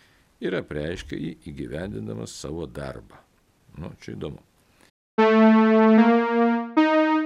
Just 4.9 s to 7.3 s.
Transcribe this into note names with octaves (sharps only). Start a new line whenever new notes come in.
A3
A#3
D#4